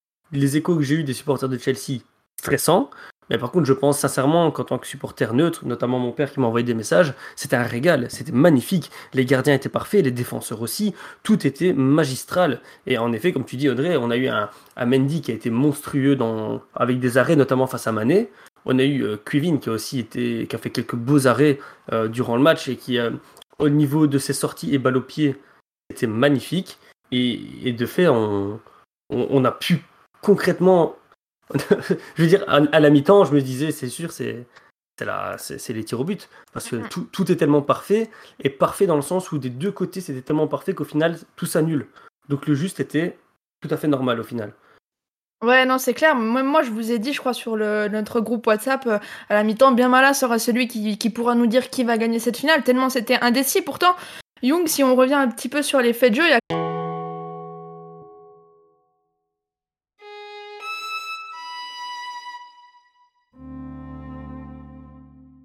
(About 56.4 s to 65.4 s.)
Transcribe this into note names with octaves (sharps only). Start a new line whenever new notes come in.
E3 G#4 F#5 C#6
G#4
E6
B5
D2 C4